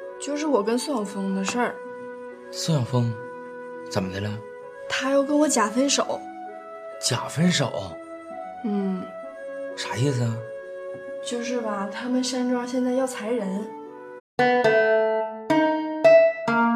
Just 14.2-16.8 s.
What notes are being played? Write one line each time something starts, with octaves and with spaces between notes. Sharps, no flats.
B3
A3
D#4
E5
A#3